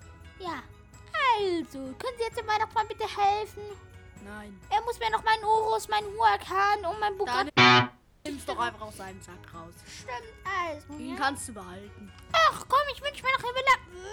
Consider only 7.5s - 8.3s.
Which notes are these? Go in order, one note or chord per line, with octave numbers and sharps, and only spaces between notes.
B2